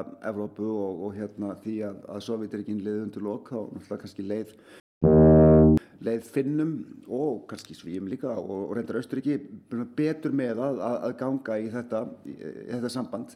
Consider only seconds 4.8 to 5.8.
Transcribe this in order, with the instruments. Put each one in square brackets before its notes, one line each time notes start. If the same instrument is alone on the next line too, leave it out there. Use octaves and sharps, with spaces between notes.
[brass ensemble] D#2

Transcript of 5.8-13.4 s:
leið finnum og kannski svíum líka og, og reyndar Östuríki betur með að, að ganga í þetta, í, í þetta samband.